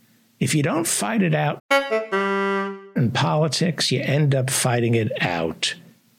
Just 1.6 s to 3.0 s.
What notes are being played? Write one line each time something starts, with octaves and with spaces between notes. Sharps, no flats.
C#4
A3
G3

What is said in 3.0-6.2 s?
in politics, you end up fighting it out